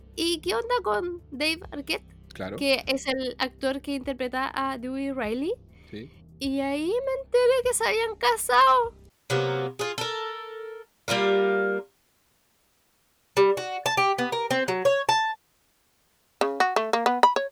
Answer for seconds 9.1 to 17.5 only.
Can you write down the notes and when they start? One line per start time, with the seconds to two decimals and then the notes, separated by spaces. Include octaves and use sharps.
9.30 C3 F#3 A#3 B3
9.79 F4 G#4
9.98 A4 A#4
11.08 G3 A#3 F4 A#4
13.37 G3
13.57 F#4
13.86 A5
13.97 G4
14.18 B3
14.32 A#4
14.51 C4
14.68 F#3
14.85 C#5
15.09 A5
16.41 C#3
16.60 F#4
16.76 A3
16.93 A#3
17.06 B3
17.23 B5
17.36 C#5